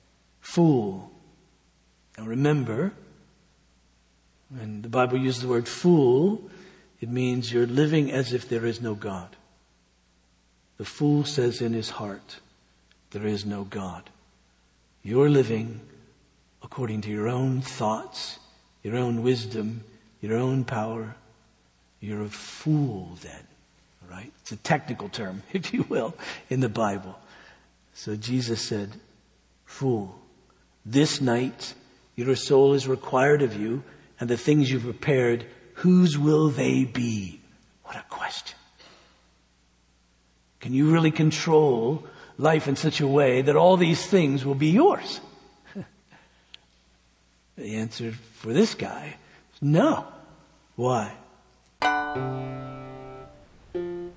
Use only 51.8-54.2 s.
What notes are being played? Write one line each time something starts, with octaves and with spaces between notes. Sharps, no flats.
D3 F#5 B5
C3
F3